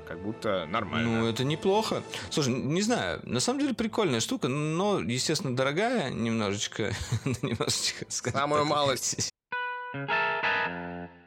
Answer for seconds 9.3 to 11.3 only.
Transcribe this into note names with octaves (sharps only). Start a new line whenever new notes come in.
B4
C#3
G#4 A#4 E5 A5
A#4 B4 D#5 E5 G#5 A5
F2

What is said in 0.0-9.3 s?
Как будто нормально. Ну, это неплохо. Слушай, не знаю, на самом деле прикольная штука, но, естественно, дорогая немножечко. немножечко скажем Самую так, малость.